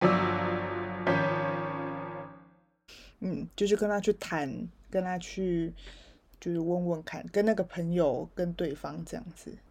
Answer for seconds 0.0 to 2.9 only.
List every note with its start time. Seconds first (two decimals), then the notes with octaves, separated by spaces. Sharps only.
0.01 G1 F3 F#3 D5 E6
1.07 G#1 F3 C#4 C#5 G6 B6